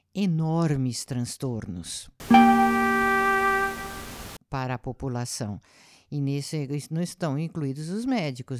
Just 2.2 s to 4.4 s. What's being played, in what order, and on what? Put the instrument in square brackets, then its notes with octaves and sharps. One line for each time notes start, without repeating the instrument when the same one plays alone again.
[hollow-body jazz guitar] A#3 G5 [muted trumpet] G4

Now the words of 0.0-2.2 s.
enormes transtornos